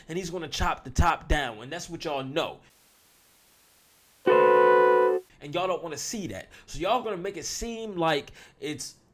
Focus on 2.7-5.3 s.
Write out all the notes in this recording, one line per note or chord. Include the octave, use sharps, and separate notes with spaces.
F#4 A4 B4 C5